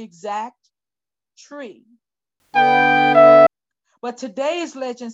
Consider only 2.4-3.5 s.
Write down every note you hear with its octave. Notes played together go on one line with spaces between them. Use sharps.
D3 B3 G5
E5